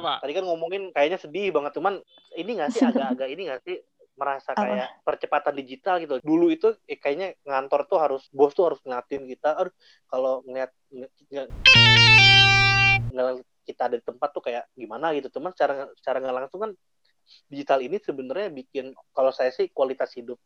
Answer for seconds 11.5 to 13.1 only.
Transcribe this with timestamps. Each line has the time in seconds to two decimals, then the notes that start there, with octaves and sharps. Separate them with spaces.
11.67 C5
11.75 A#2 A#4
11.86 A4
11.97 A#4
12.07 A4
12.18 G4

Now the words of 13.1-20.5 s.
ngeliat kita ada di tempat tuh kayak gimana gitu cuman secara secara nggak langsung kan digital ini sebenarnya bikin kalau saya sih kualitas hidup